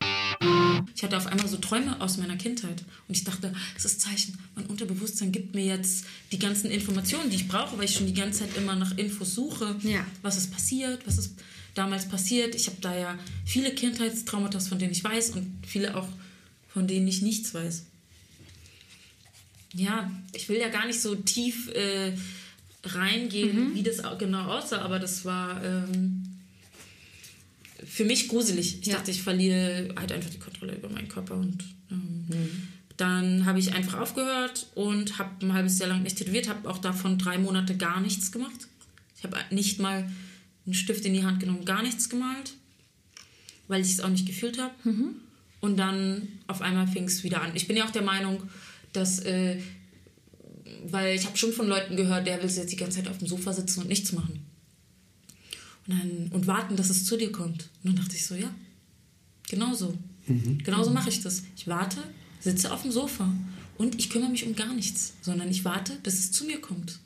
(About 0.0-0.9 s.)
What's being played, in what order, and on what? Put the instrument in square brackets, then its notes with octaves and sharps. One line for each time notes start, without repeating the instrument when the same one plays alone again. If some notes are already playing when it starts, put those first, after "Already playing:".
[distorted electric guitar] D4 G4
[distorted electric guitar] B1 E2 [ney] F4